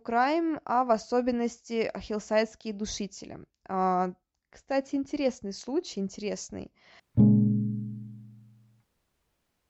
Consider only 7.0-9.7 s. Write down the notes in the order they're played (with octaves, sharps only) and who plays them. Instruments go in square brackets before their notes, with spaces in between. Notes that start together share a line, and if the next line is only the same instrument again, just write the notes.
[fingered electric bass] A#2 C#3 G#3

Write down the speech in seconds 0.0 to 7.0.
crime, а в особенности хиллсайдские душители. А, кстати, интересный случай, интересный.